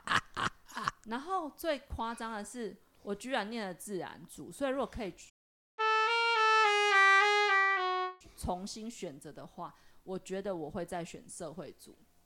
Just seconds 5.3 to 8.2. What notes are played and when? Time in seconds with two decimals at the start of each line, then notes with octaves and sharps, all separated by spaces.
5.80 A4
6.07 A#4
6.36 A4
6.65 G#4
6.92 G4
7.21 G#4
7.49 G4
7.77 F#4